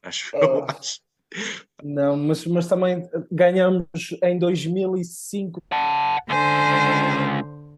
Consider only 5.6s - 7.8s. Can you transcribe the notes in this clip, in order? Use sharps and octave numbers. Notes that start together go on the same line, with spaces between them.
F#5 A5
C#2 D3 C5 G#5